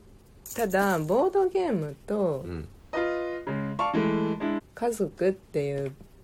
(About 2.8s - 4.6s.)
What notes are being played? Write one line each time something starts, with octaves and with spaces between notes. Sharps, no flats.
F4 B4 D#5
C#3 G#3
D5 F5 A5 C#6
E3 G#3 A3
G#3 D4 E4